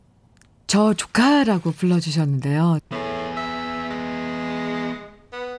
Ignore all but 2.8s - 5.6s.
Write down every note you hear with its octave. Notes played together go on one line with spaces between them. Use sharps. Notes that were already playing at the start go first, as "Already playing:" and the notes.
A2 B3 G#4
E5
G#3
B3